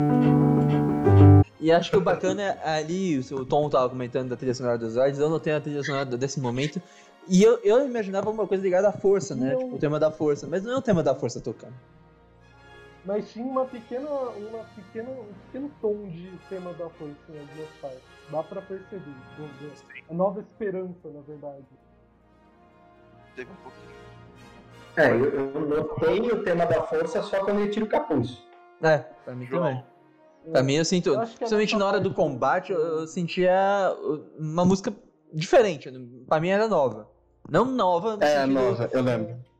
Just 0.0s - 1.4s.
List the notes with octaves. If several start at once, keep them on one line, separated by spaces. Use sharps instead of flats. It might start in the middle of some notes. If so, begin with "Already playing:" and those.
Already playing: D3
B3
D2
D2
D3
D2
D3
G2 G4
D3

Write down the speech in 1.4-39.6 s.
E acho que o bacana é ali, o Tom tava comentando da trilha sonora dos Zords, eu não tenho a trilha sonora desse momento. E eu, eu imaginava uma coisa ligada à força, né? Não. Tipo, o tema da força. Mas não é o tema da força tocando. Mas tinha uma pequena, uma pequena, um pequeno tom de tema da força partes. Dá pra perceber. do- do- A nova esperança, na verdade. Teve um pouquinho. É, eu, eu notei o tema da força só quando ele tira o capuz. É, pra mim também. Pra mim eu sinto, Eu é principalmente na hora do combate, eu, eu sentia uma música diferente. Pra mim era nova. Não nova, no É, nova, eu lembro.